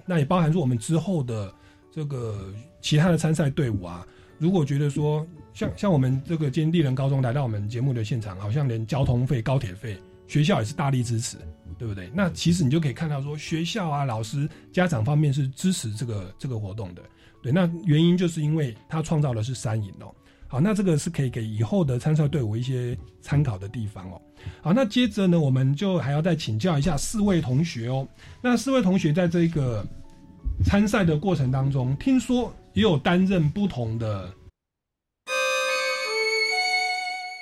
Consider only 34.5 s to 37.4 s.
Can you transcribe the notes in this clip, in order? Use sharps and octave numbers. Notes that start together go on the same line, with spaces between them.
C5 D5 D#6
C#7
A4
F#5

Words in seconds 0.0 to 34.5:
那也包含说我们之后的这个其他的参赛队伍啊，如果觉得说像像我们这个今天丽人高中来到我们节目的现场，好像连交通费、高铁费。学校也是大力支持，对不对？那其实你就可以看到说，学校啊、老师、家长方面是支持这个这个活动的。对，那原因就是因为他创造的是三赢哦。好，那这个是可以给以后的参赛队伍一些参考的地方哦。好，那接着呢，我们就还要再请教一下四位同学哦。那四位同学在这个参赛的过程当中，听说也有担任不同的。